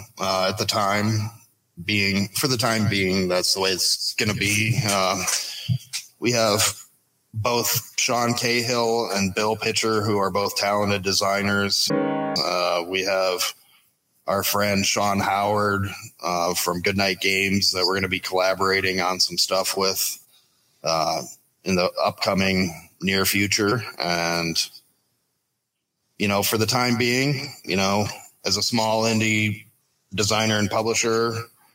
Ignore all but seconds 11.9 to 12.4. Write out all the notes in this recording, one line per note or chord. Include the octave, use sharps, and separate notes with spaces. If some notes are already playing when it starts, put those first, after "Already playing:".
Already playing: D#3 G#3 C#4 B4 C#5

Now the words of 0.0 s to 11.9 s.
uh, at the time being for the time being that's the way it's going to be uh, we have both Sean Cahill and Bill Pitcher, who are both talented designers.